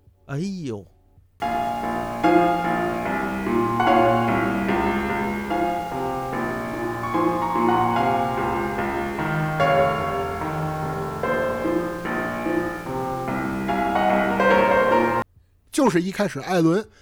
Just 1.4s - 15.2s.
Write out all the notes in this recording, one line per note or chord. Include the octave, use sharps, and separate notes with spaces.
A#1 F5 G#5
A#1
F3 F5 G#5
A#1
C2
A#2
F#5
A#2 C#5 F5
C2
C#2
C#2
F3 F5 G#5
C3
A#1
A#2
C#6
F3 G#5 C6
A#5 C#6
A#2
F#5 A#5
C3 F5 G#5
C#2
C#2
D#3
F1 C#5 F5
F1
D#3
F1
A#1 C5
F3
A#1
F3
C3
C2
C2 F5 G#5
D#5 F#5
C2
A#4
C5
A#1 A#4 C#5
C5
A#2 A#4